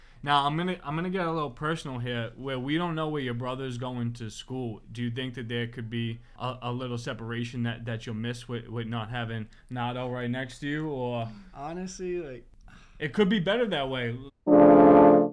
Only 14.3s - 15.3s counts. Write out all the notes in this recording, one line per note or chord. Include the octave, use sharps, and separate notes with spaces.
C#3 F3 A3 D4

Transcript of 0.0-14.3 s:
now I'm gonna I'm gonna get a little personal here, where we don't know where your brother's going to school. Do you think that there could be a, a little separation that, that you'll miss with, with not having Nato right next to you, or honestly like it could be better that way?